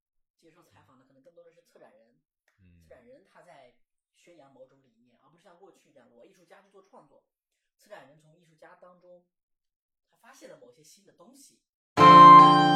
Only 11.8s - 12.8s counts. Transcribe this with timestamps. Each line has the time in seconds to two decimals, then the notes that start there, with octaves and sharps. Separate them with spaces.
11.97 D3 F3 C4 C6
12.39 G5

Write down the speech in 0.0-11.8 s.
接受采访的可能更多的是策展人。嗯，策展人他在宣扬某种理念，而不是像过去一样，我艺术家去做创作。策展人从艺术家当中，他发现了某些新的东西。